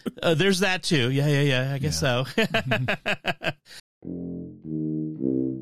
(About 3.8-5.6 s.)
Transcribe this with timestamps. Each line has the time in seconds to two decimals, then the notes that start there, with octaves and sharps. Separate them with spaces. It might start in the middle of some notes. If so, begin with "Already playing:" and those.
4.04 F1
4.64 D#2
5.18 C2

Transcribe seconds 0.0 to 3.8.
Uh, there's that too. Yeah, yeah, yeah. I guess so. uh,